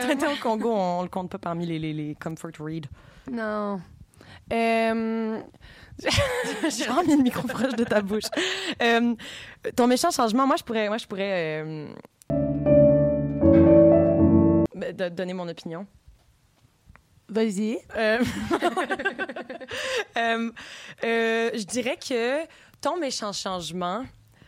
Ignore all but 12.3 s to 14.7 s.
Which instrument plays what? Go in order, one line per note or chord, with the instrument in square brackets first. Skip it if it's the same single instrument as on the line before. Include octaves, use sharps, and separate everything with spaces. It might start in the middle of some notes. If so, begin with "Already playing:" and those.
Already playing: [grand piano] D2 D3 A3 C#4 D5 E5
D2 D3 A3 C#4 D5
F#2 E3 A3 E4 C#5
D5
E5
F#2 E3 A3 E4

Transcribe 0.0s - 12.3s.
Euh, ça. Tintin au Congo, on le compte pas parmi les, les, les comfort read. Non. Euh, J'ai vraiment mis le micro proche de ta bouche. Euh, ton méchant changement, moi, je pourrais, moi, je pourrais euh,